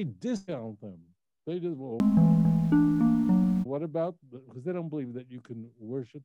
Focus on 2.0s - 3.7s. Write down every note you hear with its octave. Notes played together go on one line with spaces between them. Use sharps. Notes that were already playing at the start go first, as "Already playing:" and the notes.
Already playing: G#3 A3 C4
E3
E3
D4
A#3
F#3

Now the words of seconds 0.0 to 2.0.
discount them. They just, well,